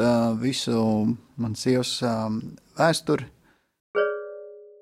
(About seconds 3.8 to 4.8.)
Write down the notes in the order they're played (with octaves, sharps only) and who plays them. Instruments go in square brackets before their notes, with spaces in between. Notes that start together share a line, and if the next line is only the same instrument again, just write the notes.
[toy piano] G#4 B4 C#5 D5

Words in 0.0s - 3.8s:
uh, visu manas sievas um, vēsturi,